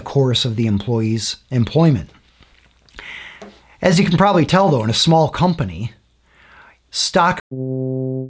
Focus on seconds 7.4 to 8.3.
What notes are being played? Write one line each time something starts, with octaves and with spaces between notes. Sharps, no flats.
C3